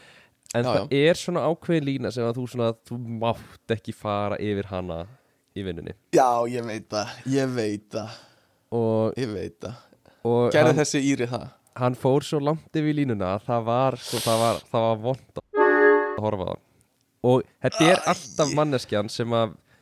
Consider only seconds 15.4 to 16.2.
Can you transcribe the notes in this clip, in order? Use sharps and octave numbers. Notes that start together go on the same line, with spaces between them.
D4 F#4 G#4